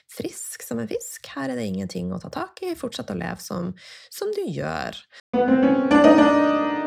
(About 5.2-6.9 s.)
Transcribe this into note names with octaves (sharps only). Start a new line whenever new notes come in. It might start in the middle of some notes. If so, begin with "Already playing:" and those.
B3
C4
C#4
D4
D#4
D4